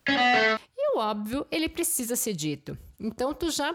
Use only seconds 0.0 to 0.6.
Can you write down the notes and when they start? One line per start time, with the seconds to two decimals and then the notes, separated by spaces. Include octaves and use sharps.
0.08 C#4
0.17 B3
0.33 A3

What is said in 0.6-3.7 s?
e o óbvio ele precisa ser dito. Então tu já